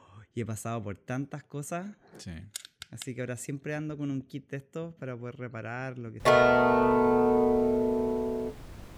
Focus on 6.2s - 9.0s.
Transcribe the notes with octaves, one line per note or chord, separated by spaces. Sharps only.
B2 A3 B3 A#4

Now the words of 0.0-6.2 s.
Y he pasado por tantas cosas. Sí. Así que ahora siempre ando con un kit de estos para poder reparar lo que